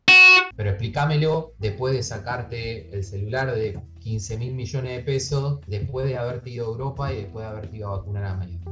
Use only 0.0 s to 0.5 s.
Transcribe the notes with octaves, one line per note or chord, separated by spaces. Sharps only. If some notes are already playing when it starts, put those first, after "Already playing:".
F#4